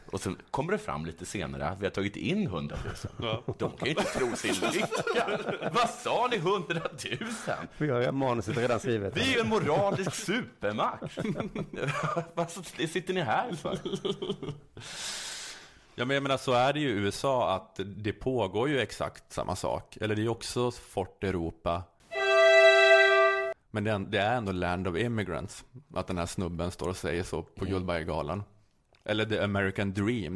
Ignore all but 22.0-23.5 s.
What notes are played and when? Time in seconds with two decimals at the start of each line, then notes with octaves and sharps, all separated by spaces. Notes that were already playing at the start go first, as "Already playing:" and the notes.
22.16 G4 E5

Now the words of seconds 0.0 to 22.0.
Och sen kommer det fram lite senare att vi har tagit in 100 000. De kan ju inte tro sin lycka. Vad sa ni 100 000? Vi har ju manuset redan skrivet. Vi är ju en moralisk supermakt. Vad sitter ni här för? Ja, men jag menar så är det ju i USA att det pågår ju exakt samma sak. Eller det är ju också Fort Europa.